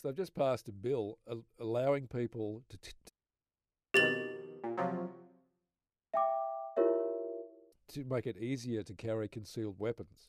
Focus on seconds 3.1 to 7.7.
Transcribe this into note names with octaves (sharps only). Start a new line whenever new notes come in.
F2 B2 D#3 G4 A6 F#7
A#2
C3 F3 F#3
E5 G5 D6
E4 F4 G4 A#4 C#5 E5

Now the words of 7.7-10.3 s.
to make it easier to carry concealed weapons.